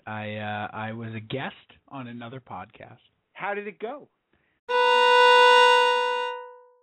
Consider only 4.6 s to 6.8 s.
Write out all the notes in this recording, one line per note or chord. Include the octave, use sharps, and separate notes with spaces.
B4 A#5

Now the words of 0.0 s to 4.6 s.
I uh, I was a guest on another podcast. How did it go?